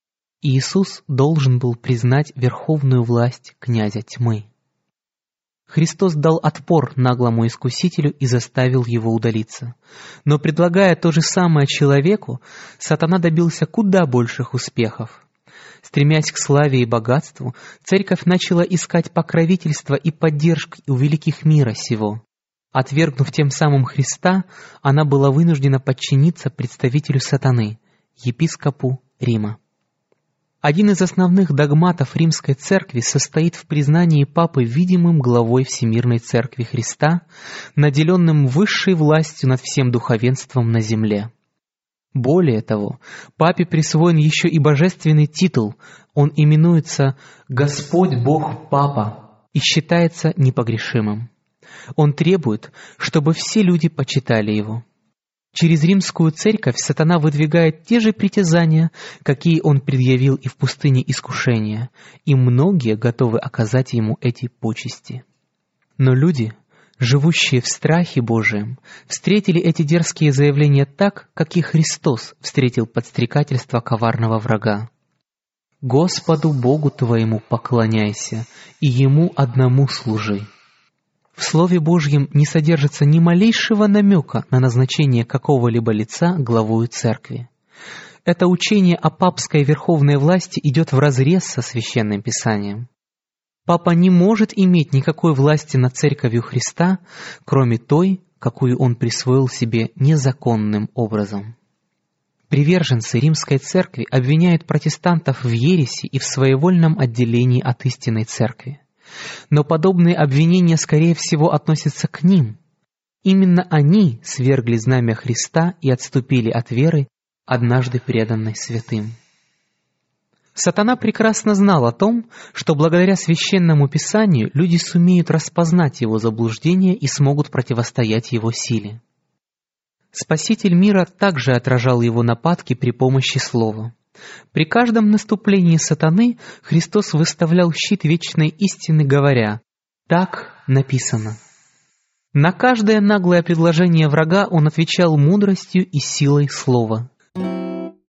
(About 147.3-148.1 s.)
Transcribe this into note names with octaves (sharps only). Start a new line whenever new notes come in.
F#3 C4 E4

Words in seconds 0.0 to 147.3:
Иисус должен был признать верховную власть князя тьмы. Христос дал отпор наглому искусителю и заставил его удалиться. Но предлагая то же самое человеку, сатана добился куда больших успехов. Стремясь к славе и богатству, церковь начала искать покровительство и поддержку у великих мира сего. Отвергнув тем самым Христа, она была вынуждена подчиниться представителю сатаны, епископу Рима. Один из основных догматов Римской Церкви состоит в признании Папы видимым главой Всемирной Церкви Христа, наделенным высшей властью над всем духовенством на земле. Более того, папе присвоен еще и божественный титул. Он именуется «Господь Бог Папа» и считается непогрешимым. Он требует, чтобы все люди почитали его. Через римскую церковь сатана выдвигает те же притязания, какие он предъявил и в пустыне искушения, и многие готовы оказать ему эти почести. Но люди– живущие в страхе Божием, встретили эти дерзкие заявления так, как и Христос встретил подстрекательство коварного врага. «Господу Богу твоему поклоняйся, и Ему одному служи». В Слове Божьем не содержится ни малейшего намека на назначение какого-либо лица главою церкви. Это учение о папской верховной власти идет вразрез со Священным Писанием. Папа не может иметь никакой власти над Церковью Христа, кроме той, какую он присвоил себе незаконным образом. Приверженцы Римской Церкви обвиняют протестантов в ереси и в своевольном отделении от истинной Церкви. Но подобные обвинения, скорее всего, относятся к ним. Именно они свергли знамя Христа и отступили от веры, однажды преданной святым. Сатана прекрасно знал о том, что благодаря священному писанию люди сумеют распознать его заблуждение и смогут противостоять его силе. Спаситель мира также отражал его нападки при помощи слова. При каждом наступлении сатаны Христос выставлял щит вечной истины, говоря «Так написано». На каждое наглое предложение врага он отвечал мудростью и силой слова.